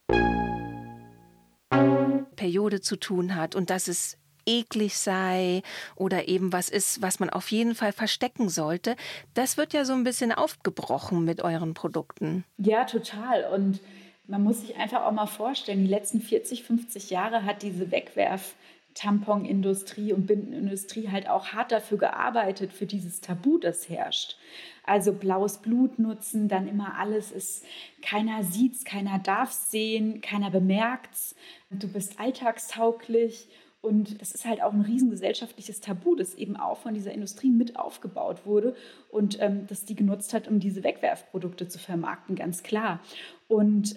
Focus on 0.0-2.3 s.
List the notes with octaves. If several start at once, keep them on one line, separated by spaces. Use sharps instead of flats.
A#1 G#5
C3 C#4